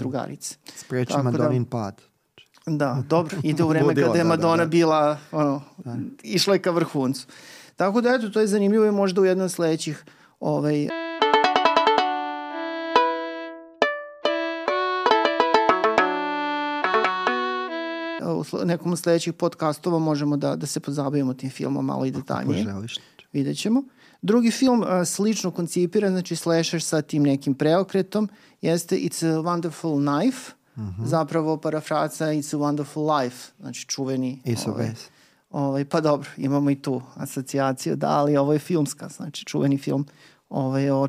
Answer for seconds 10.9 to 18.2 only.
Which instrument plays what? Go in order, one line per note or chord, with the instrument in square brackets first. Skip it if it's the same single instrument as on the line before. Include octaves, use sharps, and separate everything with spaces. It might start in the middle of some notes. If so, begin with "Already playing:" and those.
Already playing: [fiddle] E4
[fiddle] D4 [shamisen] A4
[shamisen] A4
F#4
F#4
E4
E4
A4
F#4
[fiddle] E4
[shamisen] B4
D5
[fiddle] E4 [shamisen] D5
[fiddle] F#4 [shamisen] D5
[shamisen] B4
[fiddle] E4 [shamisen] A4
[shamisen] D5
B4
A4
F#3
A3
[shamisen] F#3 [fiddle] D4
[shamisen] F#3 [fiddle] F#4
[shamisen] A3
F#3
B3
[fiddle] E4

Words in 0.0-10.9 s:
drugarice. Spreči Tako Madonin da, pad. Da, dobro, ide u vreme kada je da, Madonna da, da. bila, ono, da. išla je ka vrhuncu. Tako da, eto, to je zanimljivo i možda u jednom od sledećih ovaj,